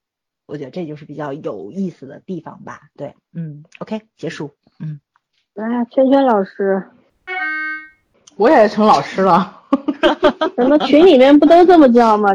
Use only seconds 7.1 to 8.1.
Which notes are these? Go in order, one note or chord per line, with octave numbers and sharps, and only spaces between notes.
F#4
F#5
D#4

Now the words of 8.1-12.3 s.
我也成老师了，咱们群里面不都这么叫吗？